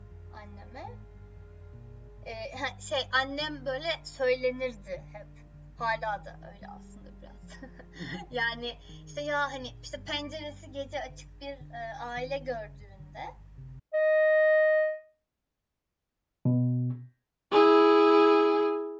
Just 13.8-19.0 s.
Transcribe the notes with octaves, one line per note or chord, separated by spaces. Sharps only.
D#5
B2
E4 G#4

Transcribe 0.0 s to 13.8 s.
anneme. Ee, şey annem böyle söylenirdi hep. Hala da öyle aslında biraz. yani işte ya hani işte penceresi gece açık bir e, aile gördüğünde